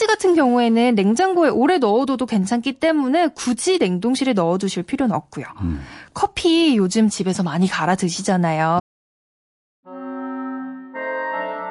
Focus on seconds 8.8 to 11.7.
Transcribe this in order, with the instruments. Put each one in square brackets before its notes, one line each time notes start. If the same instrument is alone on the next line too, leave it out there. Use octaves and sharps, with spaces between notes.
[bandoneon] F#3 [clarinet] C4
[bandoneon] A3 D#4 [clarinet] C5 [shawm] A#5
[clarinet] F#3 [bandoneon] D4 A4 E5